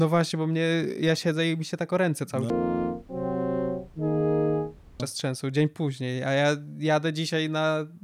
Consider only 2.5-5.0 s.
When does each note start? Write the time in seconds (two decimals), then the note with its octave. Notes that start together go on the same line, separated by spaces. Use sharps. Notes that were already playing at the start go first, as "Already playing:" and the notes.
Already playing: F2 D#3 A#3 F4
3.11 C3 F#3 C4
3.97 D#3 A#3 D#4 G#4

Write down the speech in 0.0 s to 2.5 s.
No właśnie, bo mnie, ja siedzę i mi się tak o ręce cały no.